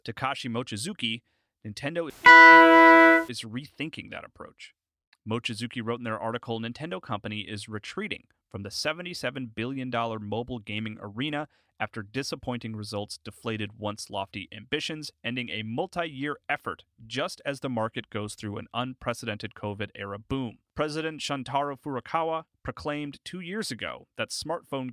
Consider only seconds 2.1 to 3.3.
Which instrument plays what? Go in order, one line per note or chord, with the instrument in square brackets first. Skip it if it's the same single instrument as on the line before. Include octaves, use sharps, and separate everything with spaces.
[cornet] E4 [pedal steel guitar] B4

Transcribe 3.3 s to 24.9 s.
is rethinking that approach. Mochizuki wrote in their article Nintendo Company is retreating from the $77 billion mobile gaming arena after disappointing results deflated once lofty ambitions, ending a multi year effort just as the market goes through an unprecedented COVID era boom. President Shuntaro Furukawa proclaimed two years ago that smartphone